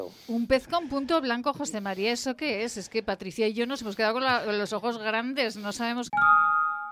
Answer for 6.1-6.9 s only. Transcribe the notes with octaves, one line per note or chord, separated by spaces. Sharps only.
G#5 D#6 F6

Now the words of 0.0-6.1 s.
un, pez con punto blanco, José María, ¿eso qué es? Es que Patricia y yo nos hemos quedado con la- los ojos grandes, no sabemos